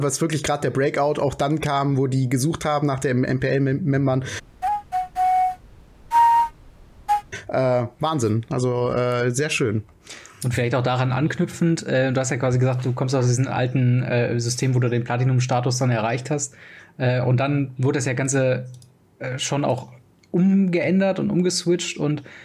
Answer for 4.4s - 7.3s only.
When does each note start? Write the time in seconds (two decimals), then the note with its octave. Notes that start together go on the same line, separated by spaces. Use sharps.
4.63 F#5
4.68 G#5
4.93 F#5
5.17 F#5
6.12 A#5
7.09 G#5